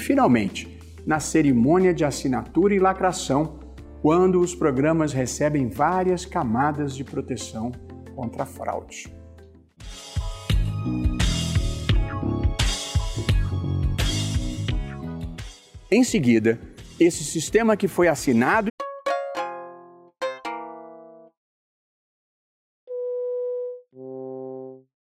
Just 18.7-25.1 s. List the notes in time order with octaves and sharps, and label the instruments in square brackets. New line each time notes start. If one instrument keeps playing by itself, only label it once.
[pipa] C#5
C#5 D#5 F5
C3 F3 G#5
C3 C5
E3 A#3
[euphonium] B4
C3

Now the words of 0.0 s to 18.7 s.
finalmente, na cerimônia de assinatura e lacração, quando os programas recebem várias camadas de proteção contra fraude. Em seguida, esse sistema que foi assinado